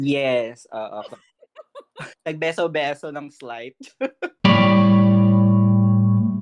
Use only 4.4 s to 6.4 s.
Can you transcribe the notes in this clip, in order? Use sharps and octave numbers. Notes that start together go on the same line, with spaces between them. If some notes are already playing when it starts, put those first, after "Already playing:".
A2 G3 C#5 D5 B5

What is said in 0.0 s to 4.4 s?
Yes. Oo. Nagbeso-beso ng slight.